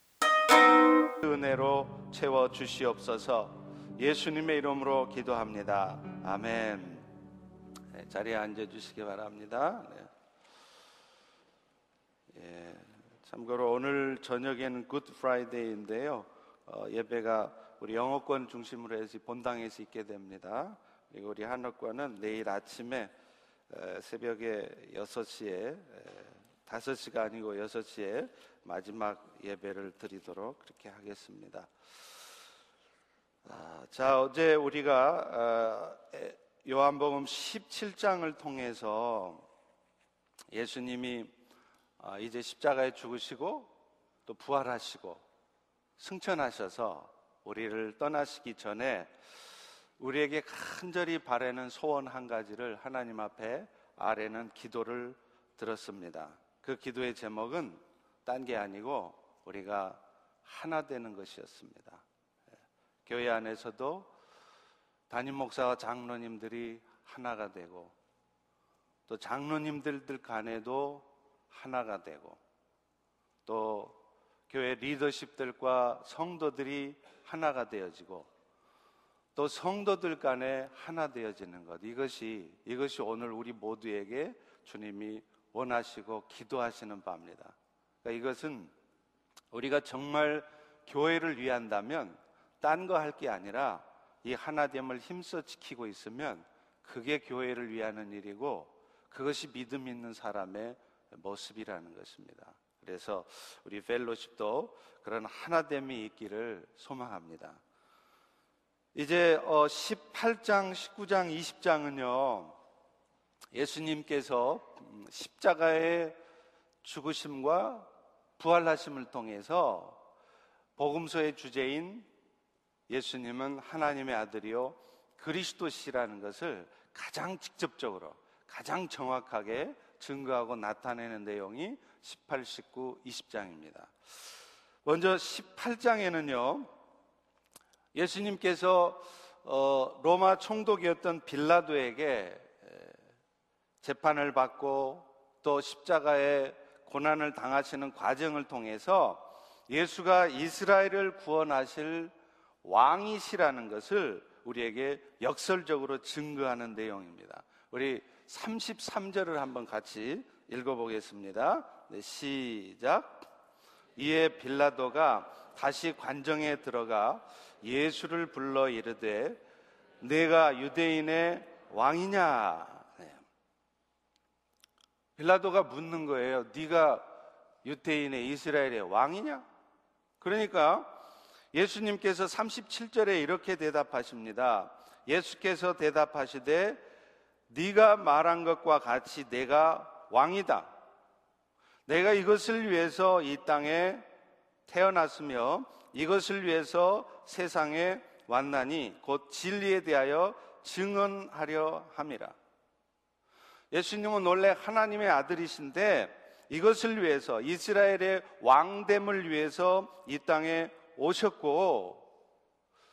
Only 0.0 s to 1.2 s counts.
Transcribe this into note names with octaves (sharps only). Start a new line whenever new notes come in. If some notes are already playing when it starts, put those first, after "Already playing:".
D#5
B3 C4 D#4 C5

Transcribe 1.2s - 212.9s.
은혜로 채워 주시옵소서. 예수님의 이름으로 기도합니다. 아멘. 네, 자리에 앉아 주시기 바랍니다. 네. 예, 참고로 오늘 저녁에는 Good Friday인데요. 어, 예배가 우리 영어권 중심으로 해서 본당에서 있게 됩니다. 그리고 우리 한어권은 내일 아침에 에, 새벽에 6시에 에, 5시가 아니고 6시에 마지막 예배를 드리도록 그렇게 하겠습니다. 아, 자, 어제 우리가 어, 에, 요한복음 17장을 통해서 예수님이 아, 이제 십자가에 죽으시고 또 부활하시고 승천하셔서 우리를 떠나시기 전에 우리에게 간절히 바라는 소원 한 가지를 하나님 앞에 아래는 기도를 들었습니다. 그 기도의 제목은 딴게 아니고 우리가 하나 되는 것이었습니다. 예. 교회 안에서도 담임 목사와 장로님들이 하나가 되고 또 장로님들 간에도 하나가 되고 또 교회 리더십들과 성도들이 하나가 되어지고 또 성도들 간에 하나 되어지는 것 이것이 이것이 오늘 우리 모두에게 주님이 원하시고 기도하시는 바입니다. 그러니까 이것은 우리가 정말 교회를 위한다면 딴거할게 아니라 이 하나됨을 힘써 지키고 있으면 그게 교회를 위하는 일이고 그것이 믿음 있는 사람의 모습이라는 것입니다. 그래서 우리 펠로십도 그런 하나됨이 있기를 소망합니다. 이제 18장, 19장, 20장은요, 예수님께서 십자가의 죽으심과 부활하심을 통해서 복음서의 주제인 예수님은 하나님의 아들이요 그리스도시라는 것을 가장 직접적으로 가장 정확하게 증거하고 나타내는 내용이 18, 19, 20장입니다. 먼저 18장에는요, 예수님께서 어, 로마 총독이었던 빌라도에게 재판을 받고 또 십자가의 고난을 당하시는 과정을 통해서 예수가 이스라엘을 구원하실 왕이시라는 것을 우리에게 역설적으로 증거하는 내용입니다. 우리 33절을 한번 같이 읽어보겠습니다. 네, 시작. 이에 빌라도가 다시 관정에 들어가 예수를 불러 이르되 내가 유대인의 왕이냐? 네. 빌라도가 묻는 거예요. 네가 유대인의 이스라엘의 왕이냐? 그러니까 예수님께서 37절에 이렇게 대답하십니다. 예수께서 대답하시되 네가 말한 것과 같이 내가 왕이다. 내가 이것을 위해서 이 땅에 태어났으며 이것을 위해서 세상에 왔나니 곧 진리에 대하여 증언하려 함이라. 예수님은 원래 하나님의 아들이신데 이것을 위해서 이스라엘의 왕됨을 위해서 이 땅에 오셨고